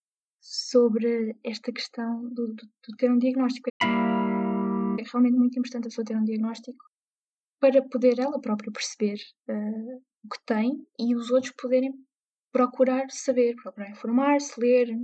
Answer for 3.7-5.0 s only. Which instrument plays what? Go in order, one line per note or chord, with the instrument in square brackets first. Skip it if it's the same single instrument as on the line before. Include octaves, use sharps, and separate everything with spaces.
[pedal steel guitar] G3 A#3 E4 F5 B5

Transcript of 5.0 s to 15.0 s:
É realmente muito importante a pessoa ter um diagnóstico para poder ela própria perceber uh, o que tem e os outros poderem procurar saber, procurar informar-se, ler,